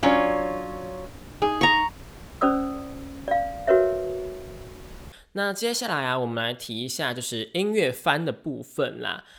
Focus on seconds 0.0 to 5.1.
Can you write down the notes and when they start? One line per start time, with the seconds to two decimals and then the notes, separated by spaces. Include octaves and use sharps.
0.03 F#3 C#4 D4 F4 D5
1.42 D#4 G#4
1.61 A#5 C#6
2.41 C#4 C5 D5 D#6 E6
3.28 D5 F5
3.67 F#4 A#4 B4 C#5 E5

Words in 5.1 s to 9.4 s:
那接下来啊，我们来提一下就是音乐番的部分啦。